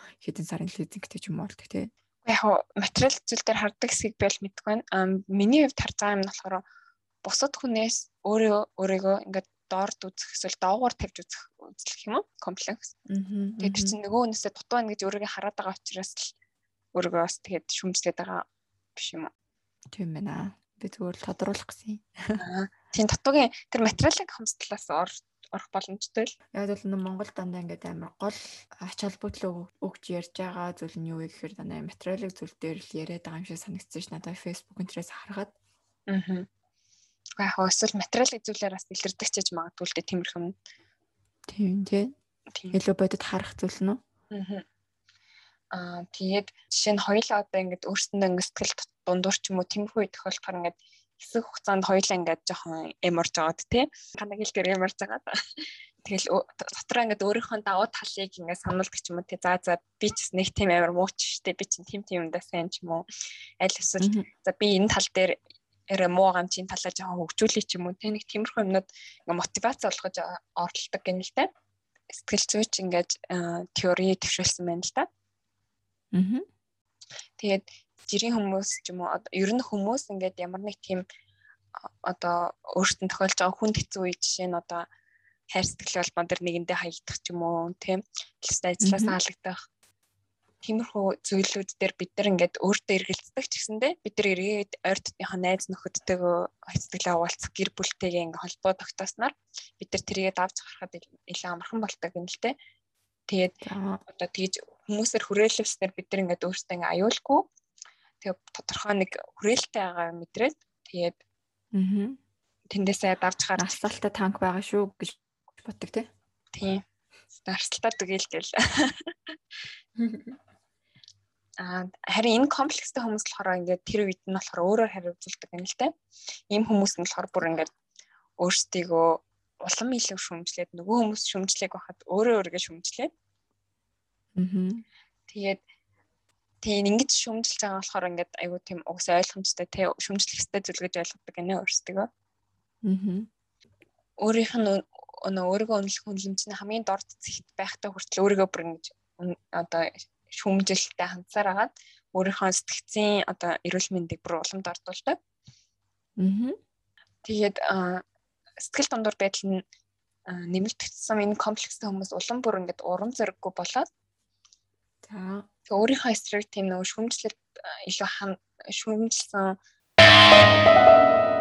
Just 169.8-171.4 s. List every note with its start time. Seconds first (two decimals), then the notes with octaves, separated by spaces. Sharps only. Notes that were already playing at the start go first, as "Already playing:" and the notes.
169.98 G#2 E5
170.32 D#5
170.66 E5
170.76 F#5
170.87 E5